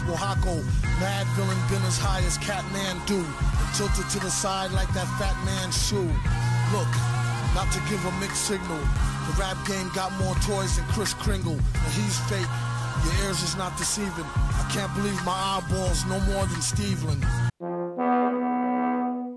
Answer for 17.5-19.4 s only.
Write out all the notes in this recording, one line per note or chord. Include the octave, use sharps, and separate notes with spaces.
F3
B3
B3